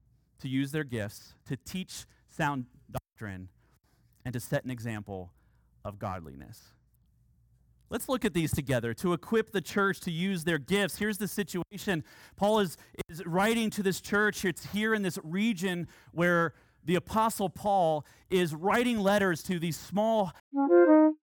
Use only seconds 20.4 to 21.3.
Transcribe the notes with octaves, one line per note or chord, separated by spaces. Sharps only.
C#4
F4 C5
D#4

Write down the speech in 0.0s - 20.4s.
to use their gifts, to teach sound doctrine, and to set an example of godliness. Let's look at these together to equip the church to use their gifts. Here's the situation. Paul is, is writing to this church. It's here in this region where the Apostle Paul is writing letters to these small